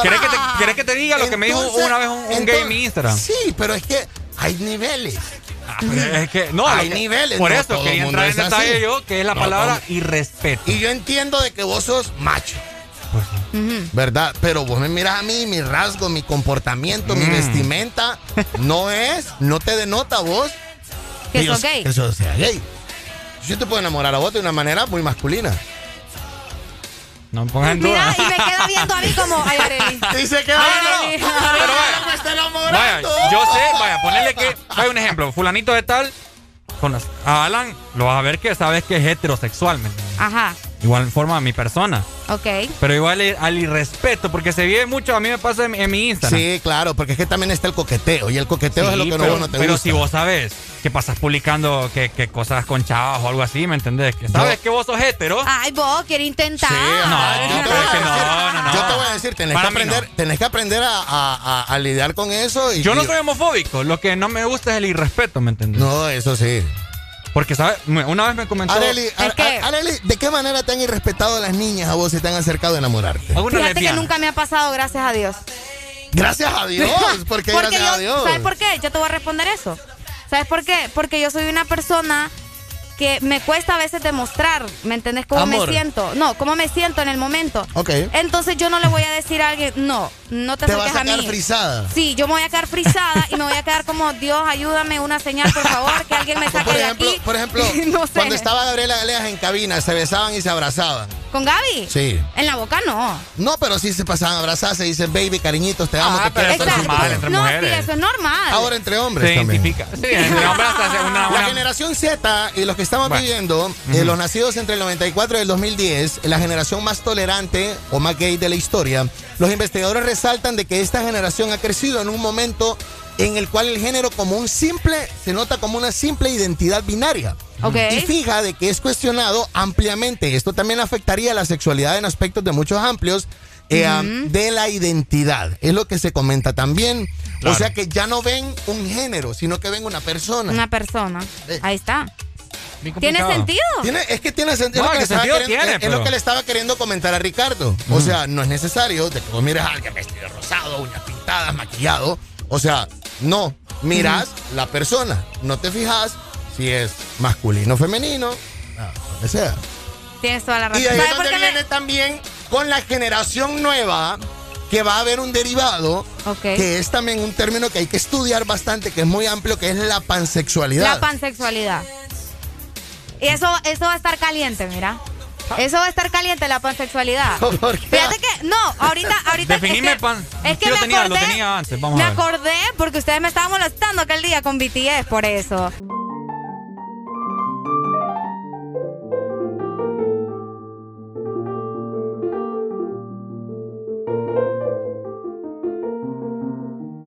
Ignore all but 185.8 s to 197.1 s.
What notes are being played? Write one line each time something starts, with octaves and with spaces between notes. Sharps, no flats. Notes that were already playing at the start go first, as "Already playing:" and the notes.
Already playing: G3
A#3 C6
D3 A#5
A#3 A5
G5
G3 A5
G3
A#5
A#3
A#3 C6
D6
C6
G3 D6
C6
C3
D3 D6
G3 D6
D#5
F5
G3 G5
A5
G3 A#5
D3
G5
D3
C5
F3 D5
A2
C5
A#3
G4
A2 F4
F3 G4
A#3 A#4
A2 A4
A2
G4
A3
A2
A2
A2
A#2 A4
G4
A#2 F4
G4
A3
A#2
A3
A3
F4
A#3 G4
A#3 A4
G3 G4
F4
A#2 G4
G3
A#2
A3
A3
A3
A#2 A#4
A#2 A#4
C5
A#2
D5
A2 C5
A2 C5
A3 G4
A3 F4
A3 D#4
A3 F4
A#3 A#4
C3
A#3
C3
A#3
D#3